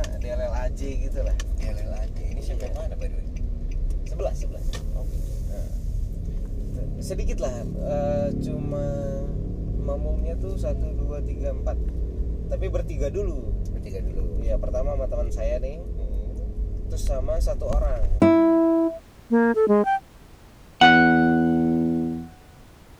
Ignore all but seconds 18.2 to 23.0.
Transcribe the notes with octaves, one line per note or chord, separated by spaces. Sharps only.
E4
A#3
A4
G#3
G5
E2 F#5